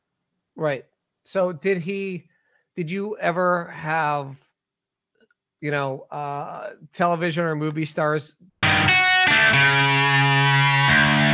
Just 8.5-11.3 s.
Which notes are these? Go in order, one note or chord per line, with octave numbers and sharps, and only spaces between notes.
G2 D#3
F#4
A3 D4
C#3
D2